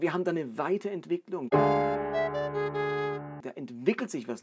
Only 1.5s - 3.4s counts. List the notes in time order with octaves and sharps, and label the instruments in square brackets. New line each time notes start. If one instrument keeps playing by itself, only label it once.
[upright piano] D2 D3 G#3 D4 G#4 [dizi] F5 G#5
[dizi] E5
D5
G#4
G#4